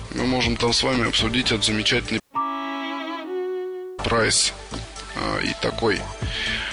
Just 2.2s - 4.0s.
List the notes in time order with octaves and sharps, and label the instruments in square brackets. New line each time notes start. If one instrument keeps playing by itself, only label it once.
[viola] C#4 E4 [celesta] A#5 D6
[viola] F#4